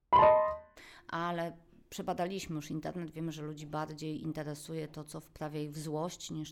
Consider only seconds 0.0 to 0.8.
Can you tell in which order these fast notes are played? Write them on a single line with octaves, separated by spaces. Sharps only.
B5 C6 A5 D#5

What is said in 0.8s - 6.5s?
ale przebadaliśmy już internet, wiemy, że ludzi bardziej interesuje to, co wprawia ich w złość, niż